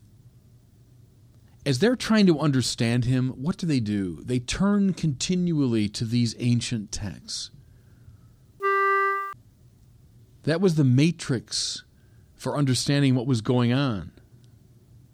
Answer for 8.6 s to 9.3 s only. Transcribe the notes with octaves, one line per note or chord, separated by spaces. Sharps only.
G4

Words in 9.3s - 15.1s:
That was the matrix for understanding what was going on.